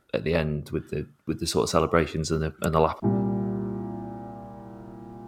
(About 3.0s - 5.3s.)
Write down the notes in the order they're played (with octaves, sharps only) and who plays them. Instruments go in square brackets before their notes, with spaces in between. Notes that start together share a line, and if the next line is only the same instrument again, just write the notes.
[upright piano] C2 A#2 G3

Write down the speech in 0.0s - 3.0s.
at the end with the with the sort of celebrations and the, and the lap